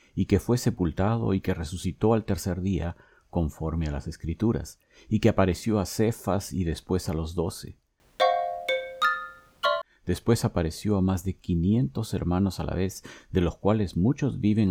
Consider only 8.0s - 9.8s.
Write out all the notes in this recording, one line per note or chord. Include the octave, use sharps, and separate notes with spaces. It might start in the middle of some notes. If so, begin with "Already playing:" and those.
C5 D#5 F5 F#5 C#6
C5 C#7
D#6 F6 A6
D5 E5 C6 C#6 F6 F#7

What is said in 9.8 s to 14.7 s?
Después apareció a más de quinientos hermanos a la vez, de los cuales muchos viven